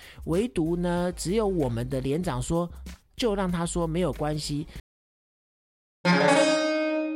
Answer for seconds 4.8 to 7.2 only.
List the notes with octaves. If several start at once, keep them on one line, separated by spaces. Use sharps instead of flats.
F3
C#3
D3
C#4
D#4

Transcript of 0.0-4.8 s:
唯独呢，只有我们的连长说。就让他说没有关系，